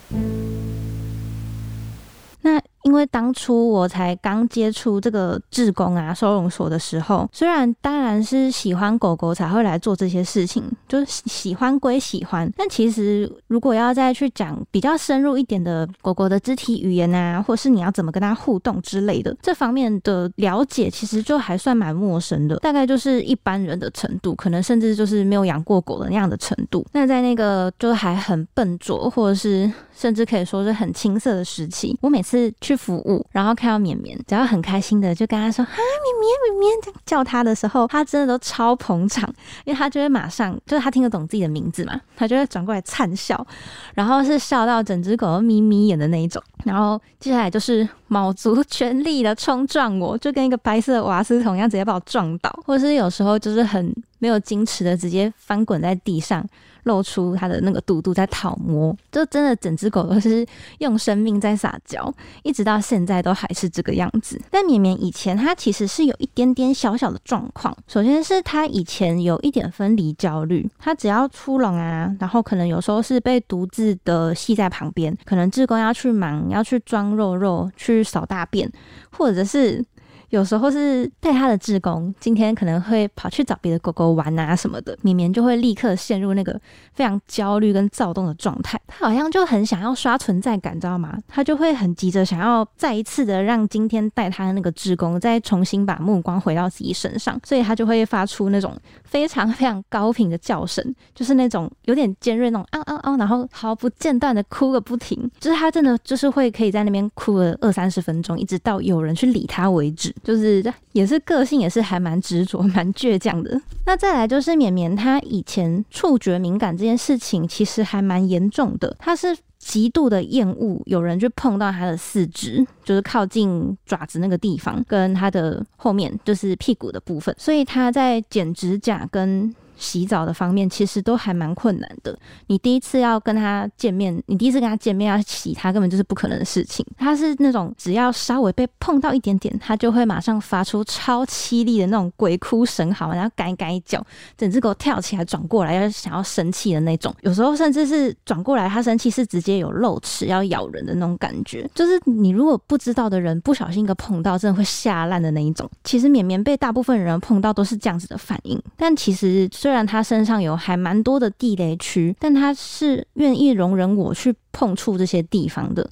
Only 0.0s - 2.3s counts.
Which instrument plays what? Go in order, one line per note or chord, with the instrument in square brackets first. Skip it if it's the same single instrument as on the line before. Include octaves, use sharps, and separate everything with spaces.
[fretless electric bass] A1 A3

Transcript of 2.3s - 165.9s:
那因为当初我才刚接触这个志工啊收容所的时候，虽然当然是喜欢狗狗才会来做这些事情，就是喜欢归喜欢，但其实如果要再去讲比较深入一点的狗狗的肢体语言啊，或是你要怎么跟它互动之类的，这方面的了解其实就还算蛮陌生的，大概就是一般人的程度，可能甚至就是没有养过狗的那样的程度。那在那个就还很笨拙，或者是甚至可以说是很青涩的时期，我每次去。去服务，然后看到绵绵，只要很开心的就跟他说：“啊，绵绵，绵绵！”叫他的时候，他真的都超捧场，因为他就会马上，就是他听得懂自己的名字嘛，他就会转过来灿笑，然后是笑到整只狗都眯眯眼的那一种。然后接下来就是卯足全力的冲撞我，就跟一个白色的瓦斯桶一样，直接把我撞倒，或者是有时候就是很。没有矜持的，直接翻滚在地上，露出它的那个肚肚在讨摸，就真的整只狗都是用生命在撒娇，一直到现在都还是这个样子。但绵绵以前它其实是有一点点小小的状况，首先是它以前有一点分离焦虑，它只要出笼啊，然后可能有时候是被独自的系在旁边，可能志工要去忙，要去装肉肉，去扫大便，或者是。有时候是带他的志工，今天可能会跑去找别的狗狗玩啊什么的，绵绵就会立刻陷入那个非常焦虑跟躁动的状态。他好像就很想要刷存在感，知道吗？他就会很急着想要再一次的让今天带他的那个志工再重新把目光回到自己身上，所以他就会发出那种非常非常高频的叫声，就是那种有点尖锐那种嗷嗷嗷，然后毫不间断的哭个不停，就是他真的就是会可以在那边哭了二三十分钟，一直到有人去理他为止。就是也是个性也是还蛮执着蛮倔强的。那再来就是绵绵，他以前触觉敏感这件事情其实还蛮严重的，他是极度的厌恶有人去碰到他的四肢，就是靠近爪子那个地方，跟他的后面就是屁股的部分，所以他在剪指甲跟。洗澡的方面其实都还蛮困难的。你第一次要跟他见面，你第一次跟他见面要洗他，根本就是不可能的事情。他是那种只要稍微被碰到一点点，他就会马上发出超凄厉的那种鬼哭神嚎，然后改改脚，整只狗跳起来转过来要想要生气的那种。有时候甚至是转过来，他生气是直接有露齿要咬人的那种感觉。就是你如果不知道的人不小心一个碰到，真的会吓烂的那一种。其实绵绵被大部分人碰到都是这样子的反应，但其实虽虽然他身上有还蛮多的地雷区，但他是愿意容忍我去碰触这些地方的。